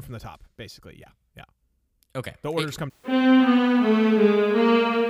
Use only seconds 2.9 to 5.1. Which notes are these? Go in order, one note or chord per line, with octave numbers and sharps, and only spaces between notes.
C4
B3
A3
G#3
A#3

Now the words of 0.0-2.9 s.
from the top, basically. Yeah, yeah. okay The It- orders come